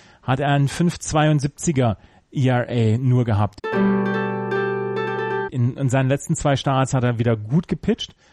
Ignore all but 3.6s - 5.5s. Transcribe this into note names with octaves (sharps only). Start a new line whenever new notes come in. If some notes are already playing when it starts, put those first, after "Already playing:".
A4
B2 G3 G4
G4
A4
G4 A4
A4
G4
A4
G4